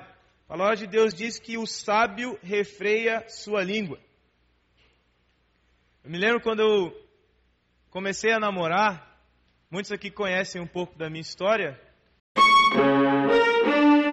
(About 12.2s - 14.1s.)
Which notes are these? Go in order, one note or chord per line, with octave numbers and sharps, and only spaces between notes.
C#6
C#3
A#4
D4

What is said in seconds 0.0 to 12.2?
A palavra de Deus diz que o sábio refreia sua língua. Eu me lembro quando eu comecei a namorar, muitos aqui conhecem um pouco da minha história,